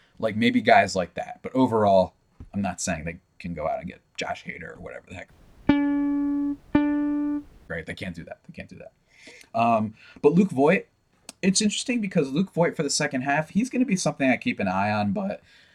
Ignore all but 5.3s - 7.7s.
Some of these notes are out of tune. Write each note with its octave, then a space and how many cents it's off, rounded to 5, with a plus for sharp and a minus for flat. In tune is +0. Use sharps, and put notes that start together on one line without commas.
D4 -45
D4 -5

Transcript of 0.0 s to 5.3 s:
Like maybe guys like that. But overall, I'm not saying they can go out and get Josh Hader or whatever the heck,